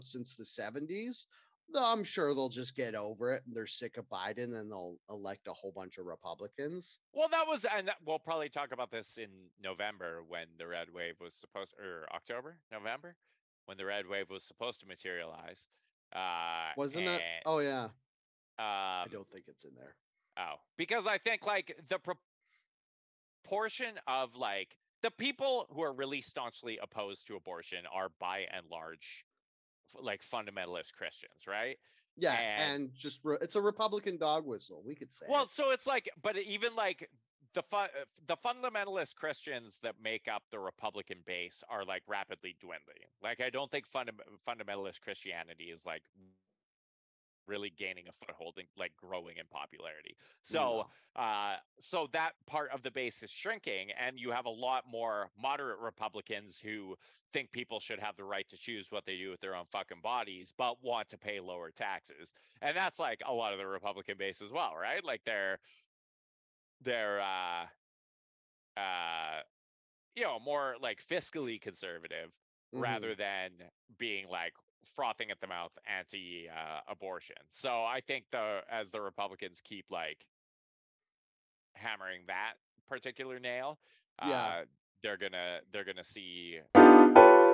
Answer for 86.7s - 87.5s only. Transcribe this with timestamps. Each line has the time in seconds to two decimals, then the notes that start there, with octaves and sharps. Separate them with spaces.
86.75 B3 D4 D#4 F4 G4 A4
87.15 F4 G4 A4 B4 C#5 G5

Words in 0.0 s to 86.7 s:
since the 70s. I'm sure they'll just get over it and they're sick of Biden and they'll elect a whole bunch of Republicans. well that was and that, we'll probably talk about this in November when the red wave was supposed or October November when the red wave was supposed to materialize. Uh, Wasn't that? Oh, yeah. I um, don't think it's in there. Oh, because I think like the proportion of like the people who are really staunchly opposed to abortion are by and large like fundamentalist Christians, right? Yeah. and- And, just, re- it's a Republican dog whistle. We could say. Well, so it's like, but even like the fu- uh, the fundamentalist Christians that make up the Republican base are like rapidly dwindling. Like, I don't think fundam- fundamentalist Christianity is like really gaining a foothold and like growing in popularity. So, uh, so that part of the base is shrinking, and you have a lot more moderate Republicans who think people should have the right to choose what they do with their own fucking bodies, but want to pay lower taxes. And that's like a lot of the Republican base as well, right? Like they're they're uh uh you know more like fiscally conservative Mhm. rather than being like frothing at the mouth anti uh, abortion. So I think the as the Republicans keep like hammering that particular nail, Yeah. uh, they're gonna they're gonna see